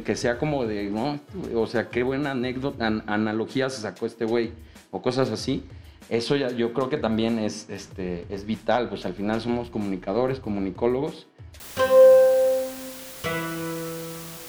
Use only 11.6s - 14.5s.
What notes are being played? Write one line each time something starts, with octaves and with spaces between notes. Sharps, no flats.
C4 C5
E3 E4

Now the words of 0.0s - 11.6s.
que, sea como de, ¿no? O sea, qué buena anécdota, analogía se sacó este güey o cosas así. Eso ya, yo creo que también es, este, es vital, pues al final somos comunicadores, comunicólogos.